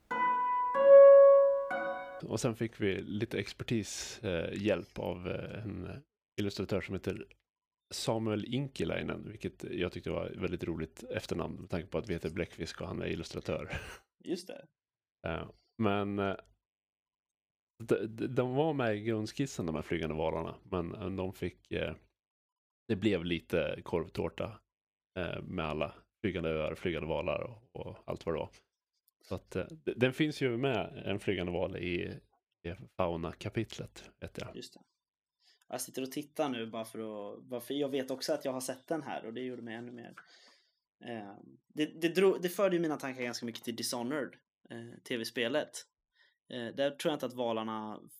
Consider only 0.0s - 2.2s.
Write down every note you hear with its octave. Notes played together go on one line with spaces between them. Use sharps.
B4
C#5
F#5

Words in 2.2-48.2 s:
Och sen fick vi lite expertishjälp eh, hjälp av eh, en illustratör som heter Samuel Inkilainen, vilket jag tyckte var väldigt roligt efternamn med tanke på att vi heter Bläckfisk och han är illustratör. Just det. Eh, Men eh, de, de- de var med i grundskissen de här flygande valarna, men de fick, det blev lite korvtårta eh, med alla flygande öar, flygande valar och, och allt vad det var. Så att eh, den finns ju med, en flygande val i, i fauna-kapitlet, vet jag. Just det. Jag sitter och tittar nu bara för att, bara för jag vet också att jag har sett den här och det gjorde mig ännu mer. Eh, det, det, drog, det förde ju mina tankar ganska mycket till Dishonored, eh, tv-spelet. Eh, där tror jag inte att valarna